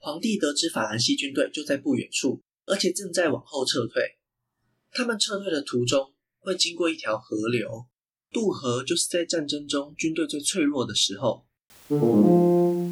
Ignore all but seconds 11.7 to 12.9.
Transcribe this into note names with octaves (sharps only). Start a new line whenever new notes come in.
D3
A#2
G#2
F3